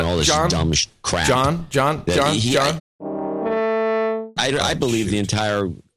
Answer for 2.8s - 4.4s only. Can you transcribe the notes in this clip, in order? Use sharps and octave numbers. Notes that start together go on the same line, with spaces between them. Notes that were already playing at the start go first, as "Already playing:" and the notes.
F#2 D#3 G3
A3